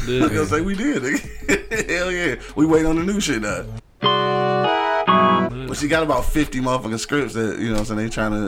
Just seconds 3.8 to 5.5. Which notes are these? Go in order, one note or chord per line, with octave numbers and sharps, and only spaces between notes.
C2 F#4 G#4 D5 C6
E4 G#4 A#4 F#5
G2 B2 F#3 D#4 E4 G#4 C#6